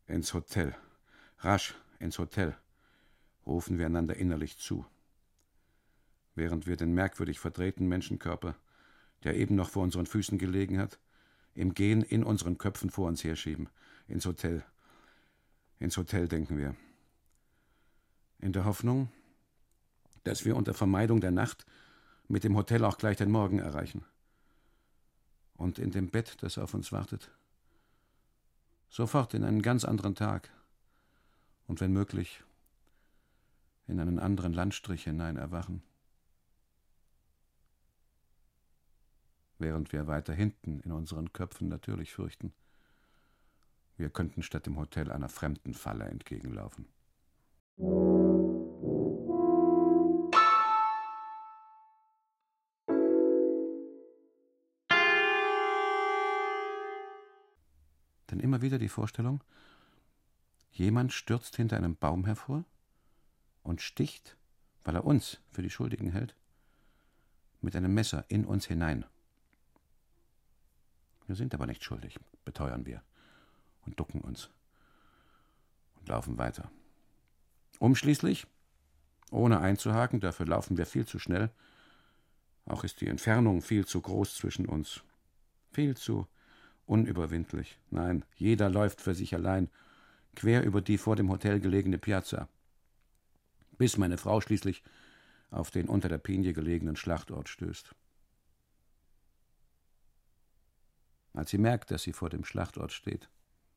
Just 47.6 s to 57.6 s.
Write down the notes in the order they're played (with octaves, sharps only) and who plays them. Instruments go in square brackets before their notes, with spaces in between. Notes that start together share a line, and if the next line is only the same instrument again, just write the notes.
[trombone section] E2 F#3
A#1 D#2 G#2 B2
F2 E4 F4
[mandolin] A5 C#6 E6
[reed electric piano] C#4 E4 A4 [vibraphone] F#4 B4
[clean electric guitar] F4 [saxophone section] G4 G#4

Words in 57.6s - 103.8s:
Denn immer wieder die Vorstellung, jemand stürzt hinter einem Baum hervor und sticht, weil er uns für die Schuldigen hält, mit einem Messer in uns hinein. Wir sind aber nicht schuldig, beteuern wir und ducken uns und laufen weiter. Um schließlich, ohne einzuhaken, dafür laufen wir viel zu schnell, auch ist die Entfernung viel zu groß zwischen uns, viel zu unüberwindlich. Nein, jeder läuft für sich allein, quer über die vor dem Hotel gelegene Piazza, bis meine Frau schließlich auf den unter der Pinie gelegenen Schlachtort stößt. Als sie merkt, dass sie vor dem Schlachtort steht,